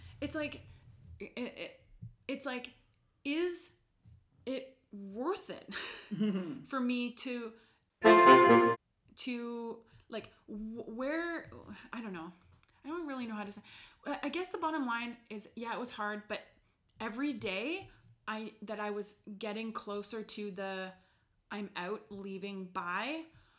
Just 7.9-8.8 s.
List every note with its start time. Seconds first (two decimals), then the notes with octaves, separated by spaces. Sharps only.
8.05 F3 A3 F4
8.26 C3
8.48 A#2